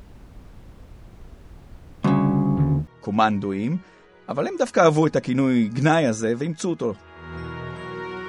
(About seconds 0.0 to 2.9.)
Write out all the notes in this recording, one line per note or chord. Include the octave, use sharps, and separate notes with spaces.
D2 C#3 G3
D#2 D3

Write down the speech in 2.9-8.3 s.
קומנדואים, אבל הם דווקא אהבו את הכינוי גנאי הזה ואימצו אותו.